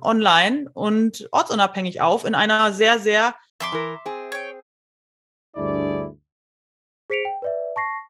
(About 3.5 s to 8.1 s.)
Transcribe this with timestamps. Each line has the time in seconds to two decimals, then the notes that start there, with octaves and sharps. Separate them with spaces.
3.60 F2 E5 C6 D6
3.72 E3 A#4
4.06 C4 G#4
4.32 C#5 G5
5.57 D2 G2 D4 E4 G#4 D5
7.10 G#4 C5 B6 C#7 D7 F7
7.25 G5
7.42 B4 D5 E5
7.76 A5 C#6 A#6 C7